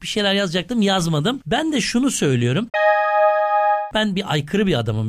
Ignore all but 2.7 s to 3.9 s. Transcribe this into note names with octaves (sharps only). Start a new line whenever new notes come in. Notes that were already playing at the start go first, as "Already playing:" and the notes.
D#5 G#5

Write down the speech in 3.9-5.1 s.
Ben bir aykırı bir adamım.